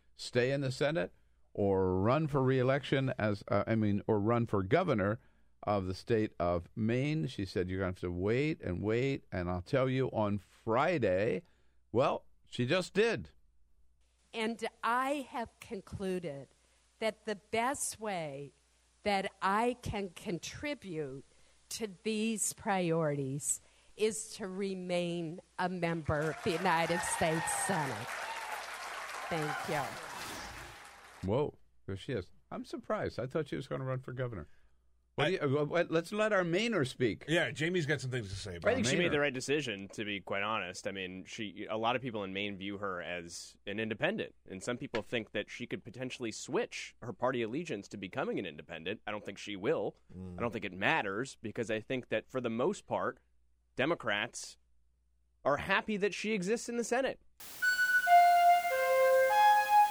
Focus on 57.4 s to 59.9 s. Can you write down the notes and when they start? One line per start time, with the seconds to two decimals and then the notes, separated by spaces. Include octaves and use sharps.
57.62 F#6
58.06 F5
58.70 C5
59.30 G#5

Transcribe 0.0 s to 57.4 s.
stay in the Senate or run for reelection as uh, I mean, or run for governor of the state of Maine. She said you're going to have to wait and wait, and I'll tell you on Friday. Well, she just did. And I have concluded that the best way that I can contribute to these priorities is to remain a member of the United States Senate. Thank you. Whoa, there she is. I'm surprised. I thought she was going to run for governor. What do you- uh, what- let's let our Mainer speak. Yeah, Jamie's got some things to say. About I think she made the right decision, to be quite honest. I mean, she a lot of people in Maine view her as an independent, and some people think that she could potentially switch her party allegiance to becoming an independent. I don't think she will. I don't think it matters because I think that for the most part, Democrats are happy that she exists in the Senate,